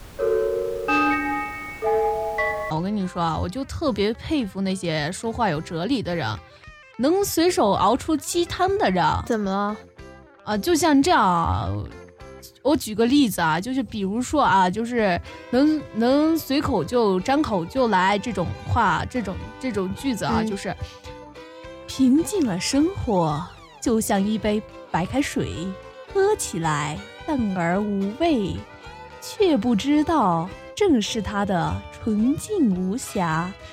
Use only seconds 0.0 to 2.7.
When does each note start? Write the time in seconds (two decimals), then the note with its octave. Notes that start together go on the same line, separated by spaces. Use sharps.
0.19 F#4 A4 A#4 C#5
0.88 D4 G#5 D#6 G6 E7
1.10 A#6 C#7
1.82 A4 E5 G#5
2.38 D#5 C#6 B6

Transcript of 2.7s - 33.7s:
我跟你说啊，我就特别佩服那些说话有哲理的人，能随手熬出鸡汤的人怎么了？啊！就像这样啊，我举个例子啊，就是比如说啊，就是能能随口就张口就来这种话，这种这种句子啊，嗯就是平静了生活，就像一杯白开水，喝起来淡而无味，却不知道正是它的纯净无瑕，